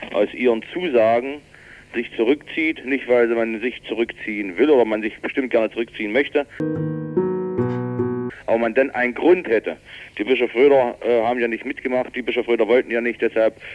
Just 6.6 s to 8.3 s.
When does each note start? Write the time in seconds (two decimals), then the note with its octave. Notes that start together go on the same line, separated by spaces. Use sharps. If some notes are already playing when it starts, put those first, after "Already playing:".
Already playing: D#3 B3
6.76 D#3
7.17 F#3
7.58 B2
7.99 B2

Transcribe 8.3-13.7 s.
aber man dann einen Grund hätte. Die Bischof Röder äh, haben ja nicht mitgemacht, die Bischof Röder wollten ja nicht, deshalb